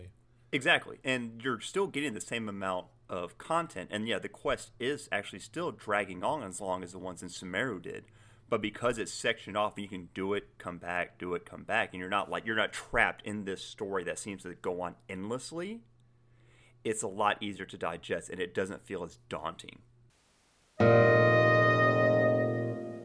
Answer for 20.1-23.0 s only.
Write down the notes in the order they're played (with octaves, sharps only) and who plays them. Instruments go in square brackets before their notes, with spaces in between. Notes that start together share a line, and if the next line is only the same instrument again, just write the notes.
[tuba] F1 [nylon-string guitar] A#2 [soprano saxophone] D#5